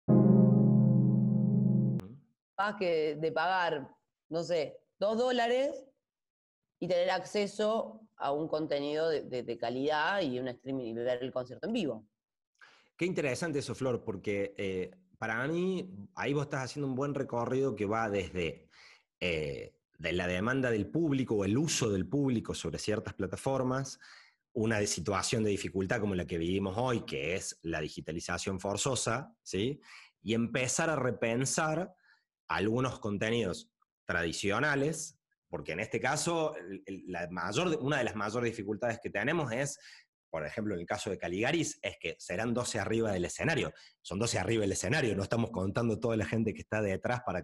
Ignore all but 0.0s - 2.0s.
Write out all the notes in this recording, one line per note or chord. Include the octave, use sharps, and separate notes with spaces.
C3 D#3 F3 F#3 G#3